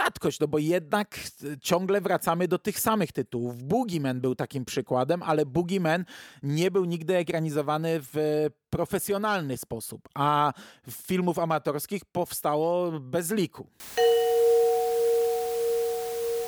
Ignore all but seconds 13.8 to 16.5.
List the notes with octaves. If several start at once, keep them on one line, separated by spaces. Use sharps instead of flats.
A#4 F#5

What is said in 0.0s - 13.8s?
rzadkość, no bo jednak ciągle wracamy do tych samych tytułów. Boogeyman był takim przykładem, ale Boogeyman nie był nigdy ekranizowany w profesjonalny sposób, a filmów amatorskich powstało bez liku.